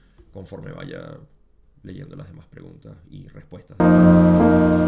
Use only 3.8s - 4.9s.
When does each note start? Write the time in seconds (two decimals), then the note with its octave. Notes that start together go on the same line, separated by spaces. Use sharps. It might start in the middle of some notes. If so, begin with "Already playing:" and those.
Already playing: F2 F3 A#3 D#4
3.98 F2
4.38 F3 A#3 D#4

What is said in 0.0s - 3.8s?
conforme vaya leyendo las demás preguntas y respuestas